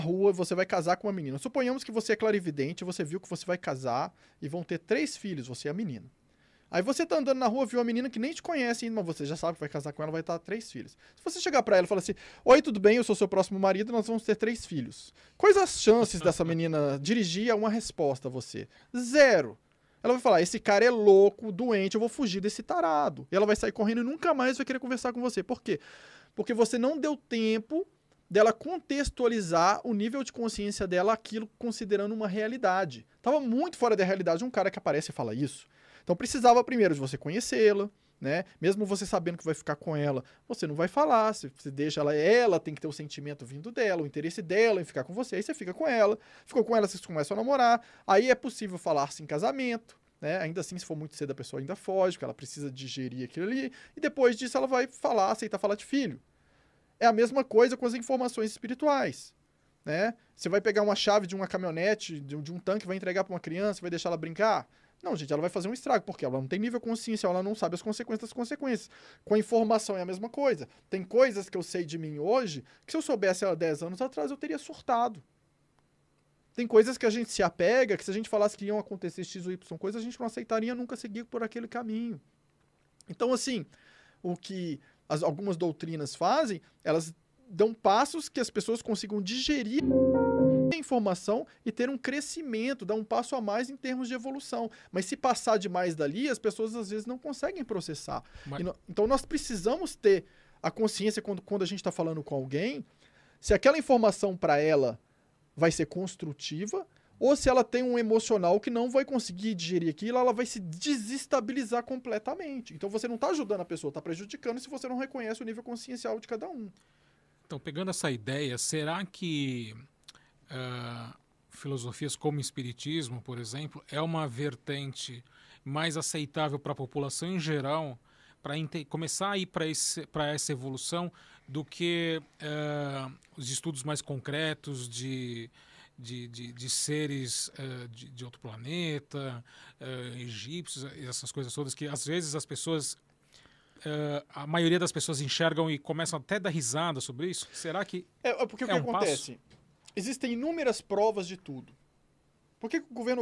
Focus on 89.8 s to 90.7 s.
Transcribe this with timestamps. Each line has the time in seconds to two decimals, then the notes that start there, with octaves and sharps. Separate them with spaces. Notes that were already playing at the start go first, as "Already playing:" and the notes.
Already playing: F2 C#3 G3
89.90 C5
90.14 A#4
90.37 C3 D#3 G3 C5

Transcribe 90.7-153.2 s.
a informação e ter um crescimento, dar um passo a mais em termos de evolução. Mas se passar demais dali, as pessoas às vezes não conseguem processar. Mas- No, então nós precisamos ter a consciência quando, quando a gente está falando com alguém, se aquela informação para ela vai ser construtiva ou se ela tem um emocional que não vai conseguir digerir aquilo, ela vai se desestabilizar completamente. Então você não está ajudando a pessoa, está prejudicando se você não reconhece o nível consciencial de cada um. Então, pegando essa ideia, será que ah, filosofias como o Espiritismo, por exemplo, é uma vertente mais aceitável para a população em geral, para começar a ir para essa evolução, do que ah, os estudos mais concretos de, de, de, de seres ah, de, de outro planeta, egípcios, essas coisas todas, que às vezes as pessoas eh, a maioria das pessoas enxergam e começam até a dar risada sobre isso? Será que. É, é porque o É que um acontece? Existem inúmeras provas de tudo. Por que, que o governo